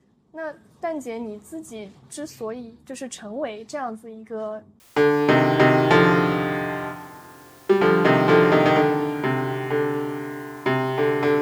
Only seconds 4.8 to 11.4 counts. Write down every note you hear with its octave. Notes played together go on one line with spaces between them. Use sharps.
D3
C3 D#3
C3 D#3
D3 F3
G3
D3 F3
C3 D#3
D3 F3
C3 D#3
D#3
D3
C3
D3
C3
D3
D3